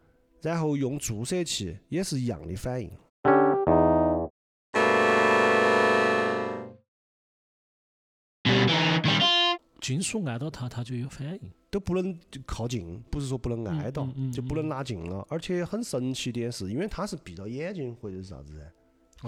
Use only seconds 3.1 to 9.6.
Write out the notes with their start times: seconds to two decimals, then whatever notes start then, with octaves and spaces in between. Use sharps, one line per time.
3.25 D3 C#4 G4
3.67 E2 D#4
4.74 G2 B2 A3 A#3 C5
8.46 B2 G3
8.69 E3 D#4
9.05 D#3 G3
9.22 F4